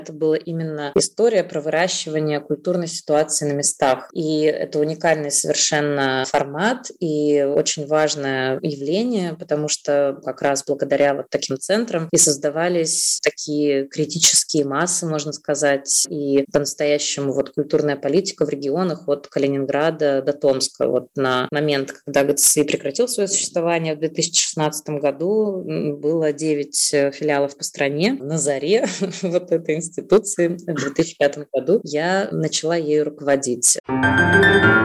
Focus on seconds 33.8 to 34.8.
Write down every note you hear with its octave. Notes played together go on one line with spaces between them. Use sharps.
C3
G2 G6
F3 G6
G3 G6
A6
G3 G6
A2 F6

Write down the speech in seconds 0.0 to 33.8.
это была именно история про выращивание культурной ситуации на местах. И это уникальный совершенно формат и очень важное явление, потому что как раз благодаря вот таким центрам и создавались такие критические массы, можно сказать, и по-настоящему вот культурная политика в регионах от Калининграда до Томска. Вот на момент, когда ГЦСИ прекратил свое существование в 2016 году, было 9 э, филиалов по стране. На заре вот этой институции в 2005 году я начала ею руководить.